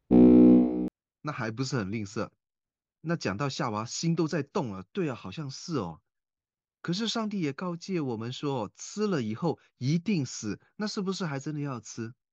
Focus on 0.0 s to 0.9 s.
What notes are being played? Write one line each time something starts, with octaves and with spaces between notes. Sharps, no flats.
B1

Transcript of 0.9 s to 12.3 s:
那还不是很吝啬？那讲到夏娃心都在动了，对啊，好像是哦。可是上帝也告诫我们说，吃了以后一定死，那是不是还真的要吃？